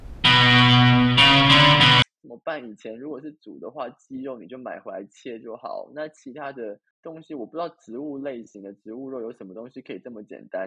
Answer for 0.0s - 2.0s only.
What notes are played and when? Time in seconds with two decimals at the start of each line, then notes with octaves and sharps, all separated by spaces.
0.25 B2
1.18 C#3
1.50 D3
1.80 B2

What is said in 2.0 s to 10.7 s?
怎么办？以前如果是煮的话，鸡肉你就买回来切就好。那其他的东西，我不知道植物类型的植物肉有什么东西可以这么简单。